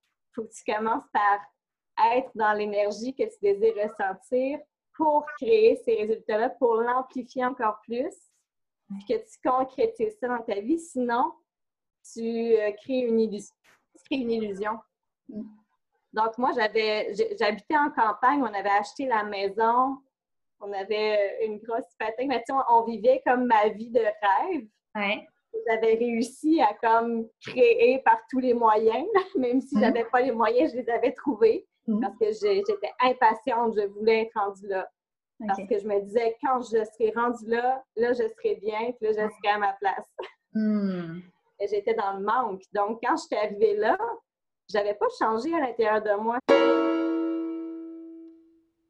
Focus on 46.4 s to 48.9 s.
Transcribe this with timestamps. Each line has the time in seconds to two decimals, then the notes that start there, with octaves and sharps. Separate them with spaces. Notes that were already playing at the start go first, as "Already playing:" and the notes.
46.49 E4 A#4 C#5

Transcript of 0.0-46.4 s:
Il faut que tu commences par être dans l'énergie que tu désires ressentir pour créer ces résultats-là, pour l'amplifier encore plus, puis que tu concrétises ça dans ta vie. Sinon, tu euh, crées une illusion. une illusion. Donc, moi, j'avais, j'habitais en campagne, on avait acheté la maison, on avait une grosse hypothèque, mais on, on vivait comme ma vie de rêve. Ouais. J'avais réussi à comme créer par tous les moyens, même si je mm. n'avais pas les moyens, je les avais trouvés. Mm. parce que j'étais impatiente, je voulais être rendue là. Parce que je me disais, quand je serai rendue là, là, je serai bien, puis là, je serai à ma place. Mm. J'étais dans le manque. Donc, quand je suis arrivée là, j'avais pas changé à l'intérieur de moi.